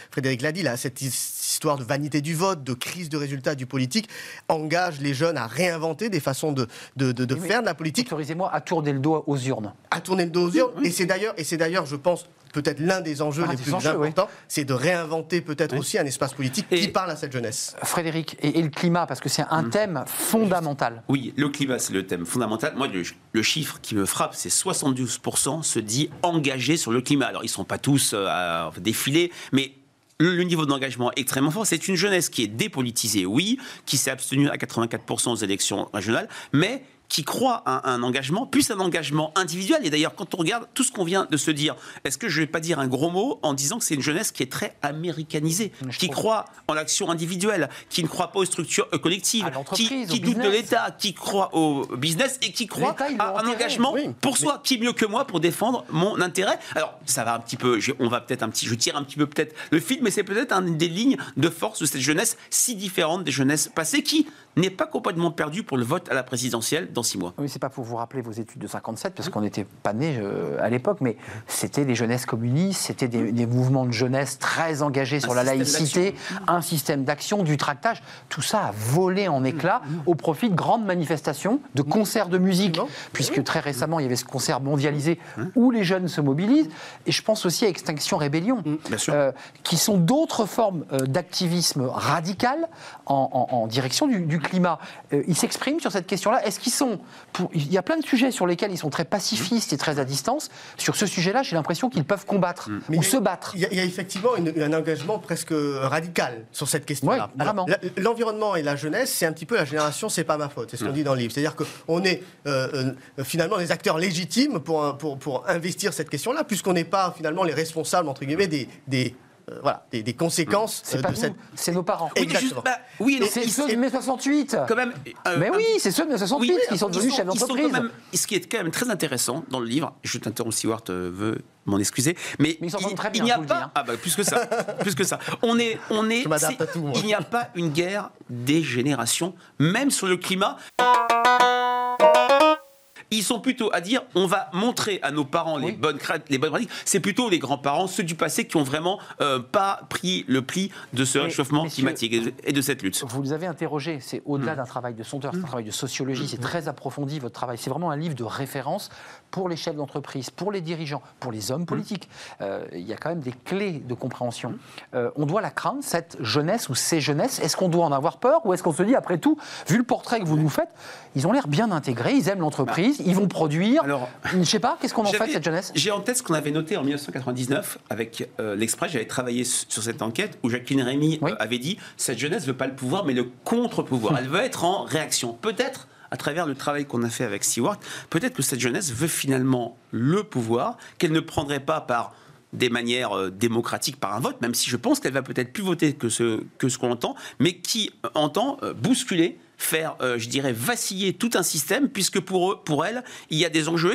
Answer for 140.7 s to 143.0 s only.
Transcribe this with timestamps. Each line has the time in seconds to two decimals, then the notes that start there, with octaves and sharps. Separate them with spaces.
140.79 B3 B4 F#5 B5
140.94 A#3
141.10 A#3
141.25 B3
141.39 B3 B4 F#5 B5
141.99 A#3 B4 D#5 A#5
142.14 B3
142.29 C#4
142.40 D#4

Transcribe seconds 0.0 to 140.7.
Frédéric l'a dit, là, cette histoire de vanité du vote, de crise de résultats du politique, engage les jeunes à réinventer des façons de, de, de, faire de la politique. Autorisez-moi à tourner le dos aux urnes. À tourner le dos aux urnes. Et c'est d'ailleurs, et c'est d'ailleurs, je pense, peut-être l'un des enjeux les plus importants, c'est de réinventer peut-être aussi un espace politique qui parle à cette jeunesse. Frédéric, et, le climat, parce que c'est un mmh. thème fondamental. Oui, le climat, c'est le thème fondamental. Moi, le, chiffre qui me frappe, c'est 72% se dit engagé sur le climat. Alors, ils ne sont pas tous euh, à défiler, mais le, niveau d'engagement est extrêmement fort. C'est une jeunesse qui est dépolitisée, oui, qui s'est abstenue à 84% aux élections régionales, mais qui croit à un engagement, plus un engagement individuel. Et d'ailleurs, quand on regarde tout ce qu'on vient de se dire, est-ce que je ne vais pas dire un gros mot en disant que c'est une jeunesse qui est très américanisée, qui croit en l'action individuelle, qui ne croit pas aux structures collectives, qui, doute de l'État, qui croit au business et qui croit à un engagement pour soi. Qui mieux que moi pour défendre mon intérêt Alors, ça va un petit peu, on va peut-être un petit, je tire un petit peu peut-être le fil, mais c'est peut-être une des lignes de force de cette jeunesse si différente des jeunesses passées qui n'est pas complètement perdue pour le vote à la présidentielle dans six mois. Oui, c'est pas pour vous rappeler vos études de 57, parce qu'on n'était pas nés euh, à l'époque, mais c'était des jeunesses communistes, c'était des, mouvements de jeunesse très engagés sur la laïcité, un système d'action, du tractage. Tout ça a volé en éclats mm, mm. au profit de grandes manifestations, de mm. concerts de musique, puisque très récemment, il y avait ce concert mondialisé où les jeunes se mobilisent. Et je pense aussi à Extinction Rébellion, euh, qui sont d'autres formes euh, d'activisme radical en, direction du, climat. ils s'expriment sur cette question-là. Est-ce qu'ils sont sont, pour, il y a plein de sujets sur lesquels ils sont très pacifistes et très à distance. Sur ce sujet-là, j'ai l'impression qu'ils peuvent combattre ou se battre. Il y, a effectivement un engagement presque radical sur cette question-là. L'environnement et la jeunesse, c'est un petit peu la génération, c'est pas ma faute. C'est ce qu'on dit dans le livre. C'est-à-dire qu'on est euh, euh, finalement des acteurs légitimes pour, pour, pour investir cette question-là, puisqu'on n'est pas finalement les responsables entre guillemets des, des euh, voilà, des, des conséquences c'est euh, de cette... C'est nos parents. Exactement. Bah, oui, c'est ceux de mai 68. Quand même. Euh, mais oui, c'est ceux de mai 68 qui sont devenus chefs d'entreprise. Ce qui est quand même très intéressant dans le livre, je t'interromps si Ward veut m'en excuser. Mais, mais il, très bien, il n'y a pas. Hein. Ah bah plus que ça, plus que ça. On est, on est. tout, il n'y a pas une guerre des générations, même sur le climat.